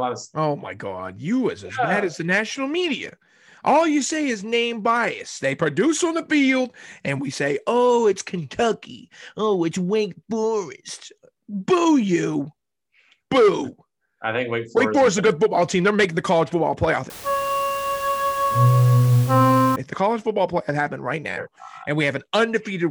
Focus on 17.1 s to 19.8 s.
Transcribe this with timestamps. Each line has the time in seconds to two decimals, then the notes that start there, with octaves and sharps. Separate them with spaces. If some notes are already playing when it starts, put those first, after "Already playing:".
17.26 C#5
18.53 B2
19.29 C4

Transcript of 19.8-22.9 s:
If the college football playoff happened right now, and we have an undefeated